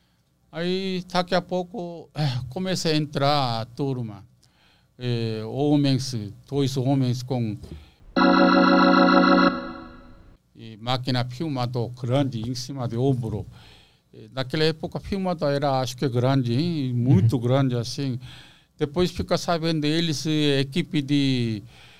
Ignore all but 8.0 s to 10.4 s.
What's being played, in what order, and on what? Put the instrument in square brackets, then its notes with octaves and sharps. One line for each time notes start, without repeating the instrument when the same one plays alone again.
[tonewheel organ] F#3 B3 C#4 E4 E6 F6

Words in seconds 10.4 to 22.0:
máquina filmador grande em cima do ombro. Eh, naquela época filmada era acho que grande, hein? muito uhum. grande assim. Depois fica sabendo eles, equipe de